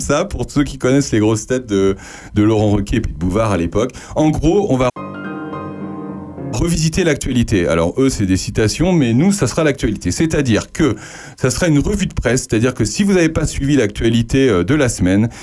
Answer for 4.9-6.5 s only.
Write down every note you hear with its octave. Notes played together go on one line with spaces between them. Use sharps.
G1 C6 D#6
F6
G2 D#3 D#6 G6
G1 C6 D#6
G2 D#3
F1
C#3 F3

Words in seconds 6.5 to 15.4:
revisiter l'actualité. Alors, eux, c'est des citations, mais nous, ça sera l'actualité. C'est-à-dire que ça sera une revue de presse, c'est-à-dire que si vous n'avez pas suivi l'actualité euh, de la semaine,